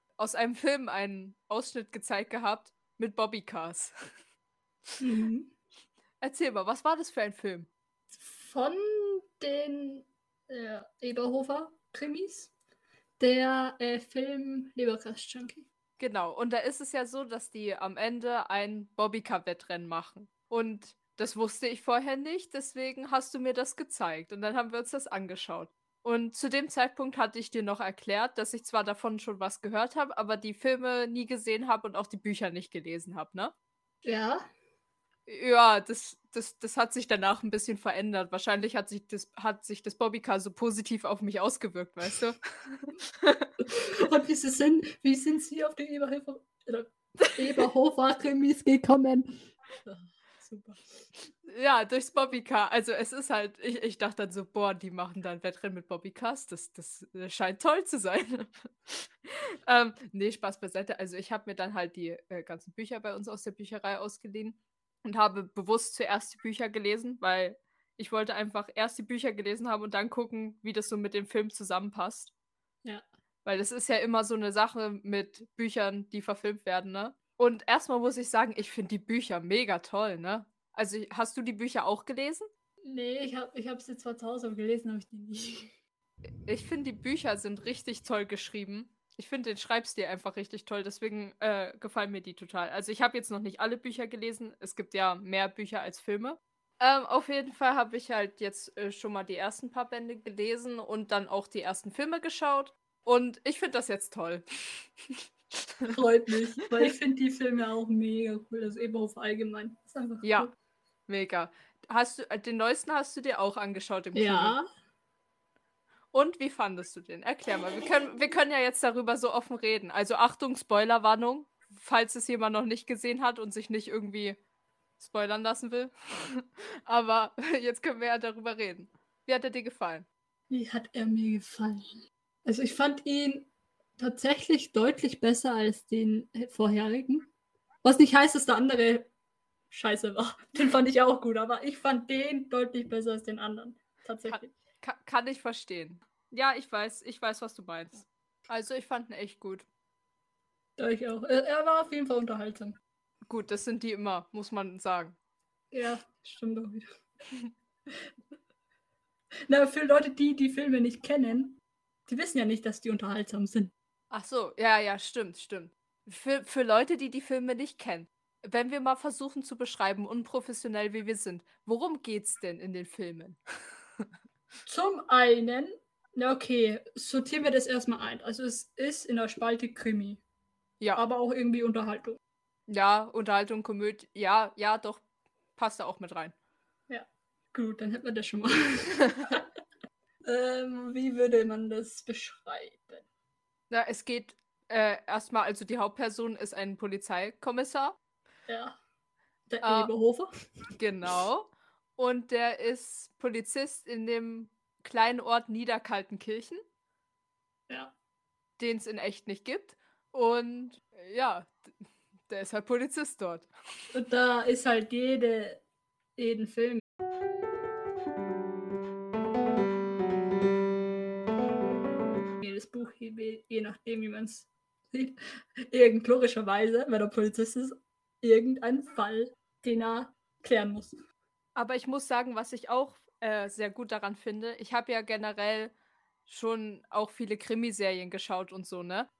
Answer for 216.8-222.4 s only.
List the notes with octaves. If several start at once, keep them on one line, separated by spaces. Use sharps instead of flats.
F#4
G4
A4
A4
A4
G4
F#4
D4
G3
F#3
G3
A3
A3
B3
A3
G3
F#3
F#3
G3
G3
A3
B3
A3
G3
B3
C#4
A3
G3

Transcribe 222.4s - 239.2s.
jedes Buch, je nachdem, wie man es sieht, irgend logischerweise, wenn er Polizist ist, irgendein Fall den er klären muss. Aber ich muss sagen, was ich auch äh, sehr gut daran finde, ich habe ja generell schon auch viele Krimiserien geschaut und so, ne?